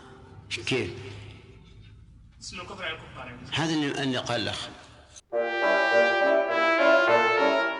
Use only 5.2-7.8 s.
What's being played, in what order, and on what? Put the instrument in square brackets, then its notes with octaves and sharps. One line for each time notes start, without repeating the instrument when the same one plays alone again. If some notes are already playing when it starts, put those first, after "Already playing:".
[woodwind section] A#2 [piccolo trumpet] G4
[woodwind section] G3 C#4 E4
A#2
G3 C#4 E4
[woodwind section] A#2 [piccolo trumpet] E4
[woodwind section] G3 C#4 E4 [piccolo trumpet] F4
[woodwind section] A#2 [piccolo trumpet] A4
[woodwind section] G3 C#4 E4 [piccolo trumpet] A#4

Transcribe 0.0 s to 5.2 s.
كيف؟ اسم الكفر على الكفار يعني. هذا اللي قال لك